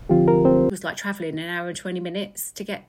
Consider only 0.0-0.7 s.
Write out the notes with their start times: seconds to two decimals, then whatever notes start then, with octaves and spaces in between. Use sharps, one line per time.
0.09 D3 F3 C4 F4 G4
0.28 A#4
0.45 C4 C5